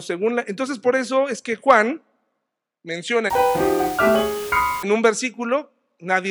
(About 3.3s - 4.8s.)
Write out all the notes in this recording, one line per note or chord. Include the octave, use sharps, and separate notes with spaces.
B4 G5 A#5
F3 D#4 F#4 G4
F#5
A3 G4 E5 D6 F6
G#4 C#5 F#7
B5 C6 D#6 F6 C7 C#7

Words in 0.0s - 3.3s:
Según entonces, por eso es que Juan menciona